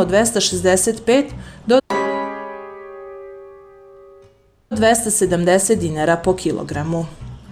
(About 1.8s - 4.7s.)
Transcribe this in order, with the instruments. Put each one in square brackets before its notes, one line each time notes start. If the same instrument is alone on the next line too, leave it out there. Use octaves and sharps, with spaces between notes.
[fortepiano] G#3 C#4 [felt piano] G4 G#4 C#5 [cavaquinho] B5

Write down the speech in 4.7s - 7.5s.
270 dinara po kilogramu.